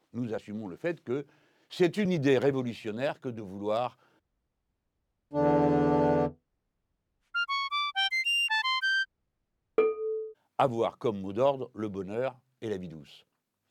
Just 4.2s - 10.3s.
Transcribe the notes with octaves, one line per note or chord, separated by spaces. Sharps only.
E2 D3 D4
F6
C#6
D6
G5
C7
F7
A5
C6
G6
A4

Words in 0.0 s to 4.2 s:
nous assumons le fait que c'est une idée révolutionnaire que de vouloir